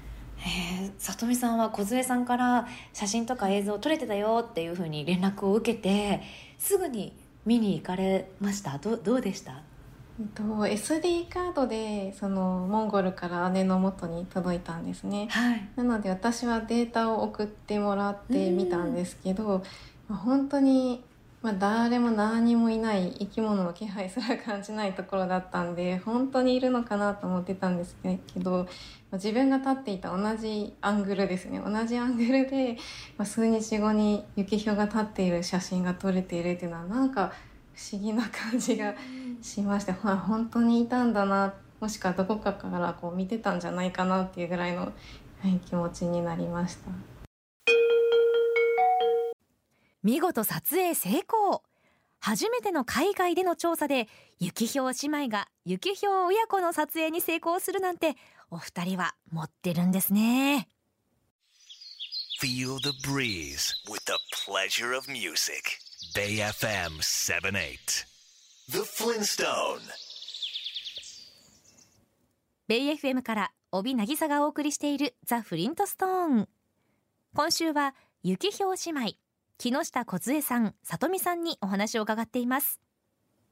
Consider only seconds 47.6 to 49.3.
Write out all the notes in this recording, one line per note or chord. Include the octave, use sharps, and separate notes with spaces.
A#4 D#7
A#4
A#4
A#4
A#4 C#7
F#5
A#4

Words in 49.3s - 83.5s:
見事撮影成功。初めての海外での調査で、雪氷姉妹が雪氷親子の撮影に成功するなんて、お二人は持ってるんですね。Feel the breeze with the pleasure of music. Bay FM 78. The Flintstone. Bay FM から帯渚がお送りしているザ・フリントストーン。今週は雪氷姉妹、木下梢さん、里美さんにお話を伺っています。